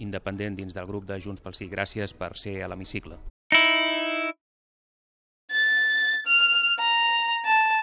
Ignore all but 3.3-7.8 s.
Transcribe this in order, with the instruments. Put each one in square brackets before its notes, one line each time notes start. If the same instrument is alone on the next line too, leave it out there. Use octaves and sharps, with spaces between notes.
[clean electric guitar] D#4 E4
[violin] A6
F6
A#5
A5